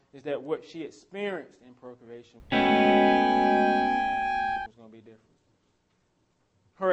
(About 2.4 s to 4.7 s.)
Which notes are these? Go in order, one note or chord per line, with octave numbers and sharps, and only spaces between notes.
G#3 A3 B3 C#4 F#4 D#5 G5 G#5